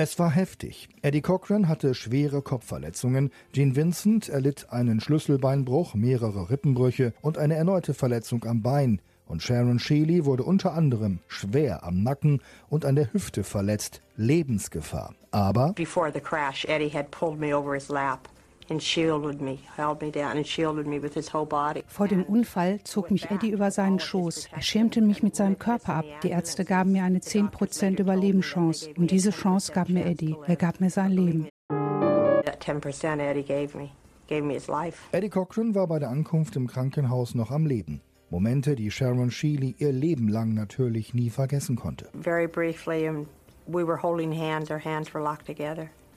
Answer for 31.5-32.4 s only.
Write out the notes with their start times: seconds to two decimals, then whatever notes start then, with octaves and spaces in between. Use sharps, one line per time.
31.70 D3 G#4
31.85 G3
32.02 A2 D5
32.18 A2
32.25 C#5